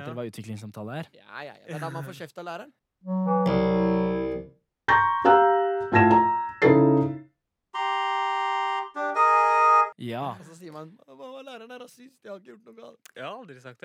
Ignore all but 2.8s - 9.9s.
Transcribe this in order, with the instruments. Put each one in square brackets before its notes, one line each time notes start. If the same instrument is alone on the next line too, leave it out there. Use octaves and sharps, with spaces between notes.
[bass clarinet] F#3
[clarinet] E3
[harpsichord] C2 [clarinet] E4
[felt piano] A#5 C6 C#6 G6 A6 A#6
G4 F5 A#5 E6 F#6
A2 F4 A5 G#6 A#6 E7
A#5
C#3 D#4 E4 A4 A6 C7
[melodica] G4 A#5 C6
D4 G4
G#4 A#4 D#5 G#5